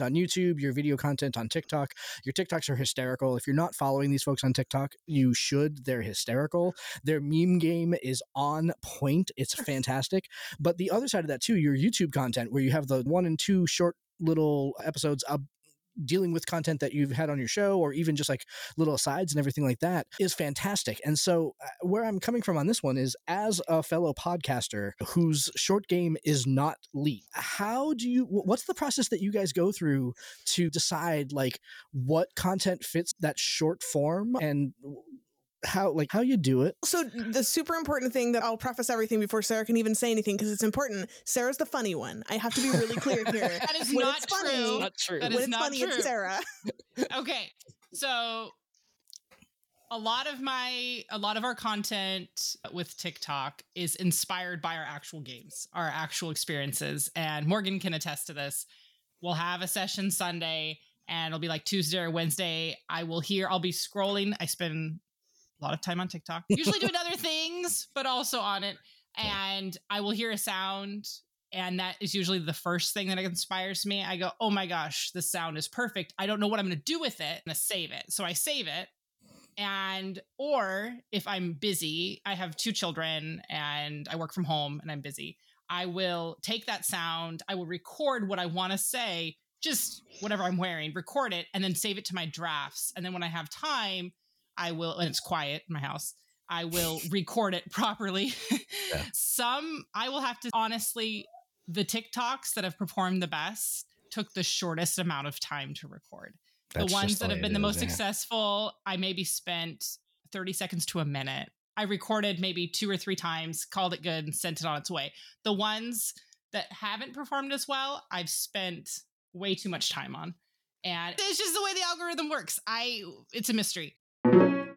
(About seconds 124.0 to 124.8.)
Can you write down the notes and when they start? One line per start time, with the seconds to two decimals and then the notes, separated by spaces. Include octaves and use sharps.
124.25 B2
124.33 F#3
124.40 C#4